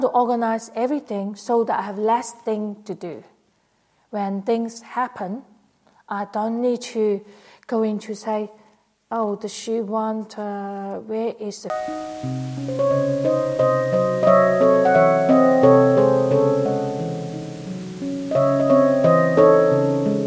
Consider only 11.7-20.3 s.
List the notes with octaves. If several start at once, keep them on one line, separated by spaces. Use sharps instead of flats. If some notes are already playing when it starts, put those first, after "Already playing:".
Already playing: D#5 F#5
D#4
C3
C#4
C5
C#5
C#3 C5 D#5
D#4 C5 D#5
C3 C5 D#5
F#3 C5 D#5
D#5
F#3 C#5 E5
C4 A4 C#5
F#5
E3 C#5 E5
C4 C5 D#5
C3 A4 C#5
G#3 G#4 C5
C#3 A4 C#5
G#3 D#5 F#5
E3
D#4
F#3
C#4
D#5
C#3 C#5 E5
D#5
C4 C#5 E5
E3 C5 D#5
D#4 A4 C#5
C#3
G#3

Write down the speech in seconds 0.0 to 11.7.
to organize everything so that I have less thing to do. When things happen, I don't need to go in to say, oh, does she want, uh, where is the